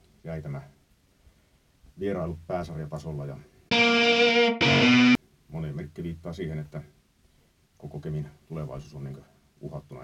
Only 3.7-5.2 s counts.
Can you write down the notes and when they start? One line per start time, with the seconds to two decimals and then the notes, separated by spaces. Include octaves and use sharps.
3.72 A#3
4.62 C#3 A#3
4.81 B2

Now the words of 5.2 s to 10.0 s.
moni merkki viittaa siihen, että koko Kemin tulevaisuus on niin uhattuna.